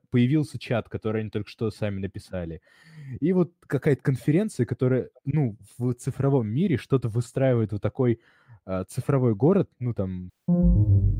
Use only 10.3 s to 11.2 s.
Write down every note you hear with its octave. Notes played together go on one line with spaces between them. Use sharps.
F3
G#1
G#2
G2
F1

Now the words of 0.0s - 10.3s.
появился чат, который они только что сами написали. И вот какая-то конференция, которая, ну, в цифровом мире что-то выстраивает вот такой а, цифровой город, ну, там,